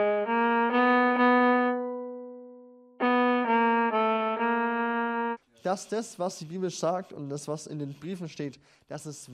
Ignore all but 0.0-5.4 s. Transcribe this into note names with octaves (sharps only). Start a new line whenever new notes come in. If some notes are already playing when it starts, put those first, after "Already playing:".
Already playing: G#3
A#3
B3
B3
B3
A#3
A3
A#3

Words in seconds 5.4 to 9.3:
dass das, was die Bibel sagt und das, was in den Briefen steht, dass es